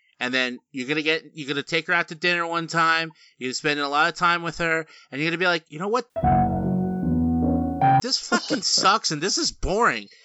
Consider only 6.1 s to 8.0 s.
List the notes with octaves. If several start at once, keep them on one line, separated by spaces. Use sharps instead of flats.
E5
F#1 F#5
F#3
E2
C#4
C#3 G5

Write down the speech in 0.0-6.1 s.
And then you're gonna get you're gonna take her out to dinner one time. You're spending a lot of time with her, and you're gonna be like, you know what?